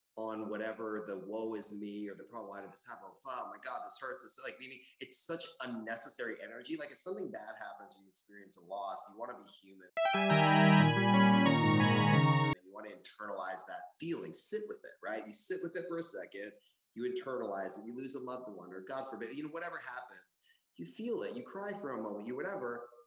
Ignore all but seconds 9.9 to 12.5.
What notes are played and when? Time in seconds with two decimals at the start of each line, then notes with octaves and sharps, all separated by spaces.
9.97 E5
10.05 G5
10.13 G3 E5 G#5
10.30 D#3 G5 A#5
10.46 G3 G#5 B5
10.63 D#3 G#5 B5
10.80 A#2 G#5 B5
10.97 G3
11.13 C#4 G#5 B5
11.29 A#2
11.46 D#3 A#5 C#6
11.63 G#2
11.79 G#2 G#5 B5
11.96 D#3
12.12 C#3 A#5 C#6
12.37 C#6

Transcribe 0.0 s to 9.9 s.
on whatever the woe is me or the problem. Why did this happen? Oh, oh my God, this hurts. It's like meaning it's such unnecessary energy. Like if something bad happens, or you experience a loss, you want to be human